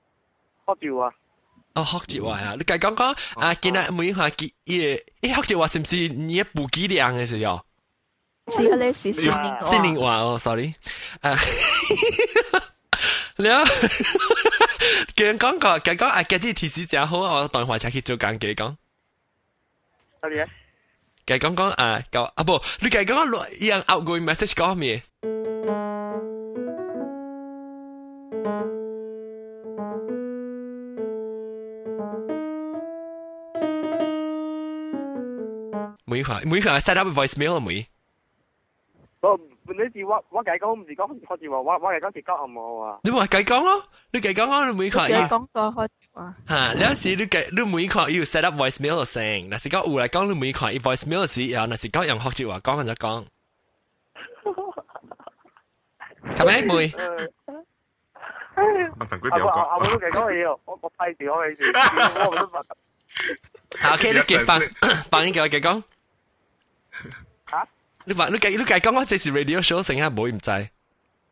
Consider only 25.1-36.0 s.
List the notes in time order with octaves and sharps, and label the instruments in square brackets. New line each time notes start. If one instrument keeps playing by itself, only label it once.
[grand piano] A3
A3
A3
G#3
A3
B3
E4
F#4
E4
B3
C#4
A3
G#3
A3
A3
G#3
A3
B3
A3
A3
G#3
A3
D#4
E4
E4
D#4
D#4
E4
D#4
C#4
B3
A3
G#3